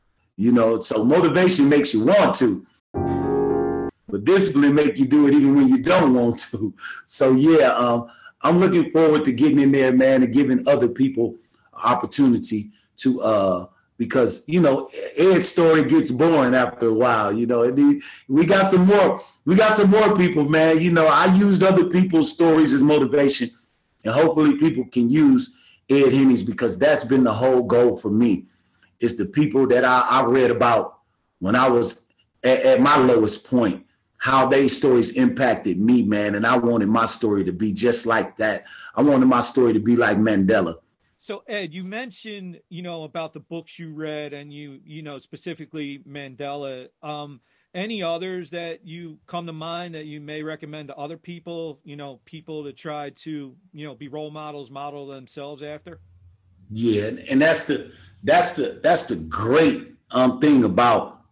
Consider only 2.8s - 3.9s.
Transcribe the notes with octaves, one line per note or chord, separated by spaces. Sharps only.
F#1 F#2 C#3 F3 F4 G4
F#4 G#4
F4 G4